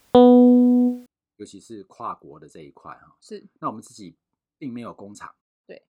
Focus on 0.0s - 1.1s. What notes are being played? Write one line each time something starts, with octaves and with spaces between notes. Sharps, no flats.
B3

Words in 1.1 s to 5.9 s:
尤其是跨国的这一块哈，是。那我们自己并没有工厂，对。